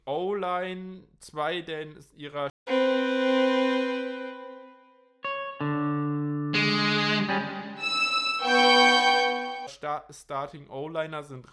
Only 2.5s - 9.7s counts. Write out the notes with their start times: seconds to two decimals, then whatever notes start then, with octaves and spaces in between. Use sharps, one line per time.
2.67 C4 B4
5.25 C#5
5.61 D3
6.54 G#3
7.29 G3 C#4 G#4
7.81 E6
8.43 B3 G5 C#6 G6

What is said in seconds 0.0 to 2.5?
O-Line, zwei der ihrer